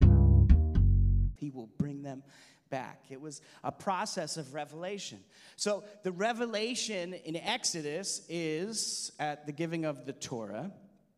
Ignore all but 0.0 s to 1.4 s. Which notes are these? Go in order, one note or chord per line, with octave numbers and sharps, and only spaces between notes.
C#2 G2
D#2
F#1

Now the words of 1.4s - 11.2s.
He will bring them back. It was a process of revelation. So the revelation in Exodus is, at the giving of the Torah,